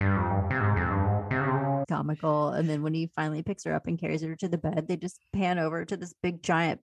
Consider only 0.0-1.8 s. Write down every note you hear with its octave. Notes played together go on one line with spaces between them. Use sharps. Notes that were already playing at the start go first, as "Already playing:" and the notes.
G2
F2
G2
C3
G#2
F2
G2
G#2
C3
C#3
C3
C#3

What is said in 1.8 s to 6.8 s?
comical. And then when he finally picks her up and carries her to the bed, they just pan over to this big giant